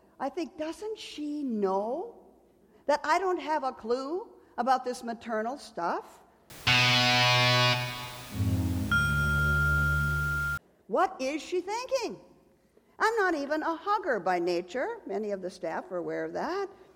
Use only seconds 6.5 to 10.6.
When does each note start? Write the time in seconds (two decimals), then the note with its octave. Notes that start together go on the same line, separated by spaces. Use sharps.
6.68 B2
8.31 F2 G#2
8.92 D2 F6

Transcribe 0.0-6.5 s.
I think, doesn't she know that I don't have a clue about this maternal stuff?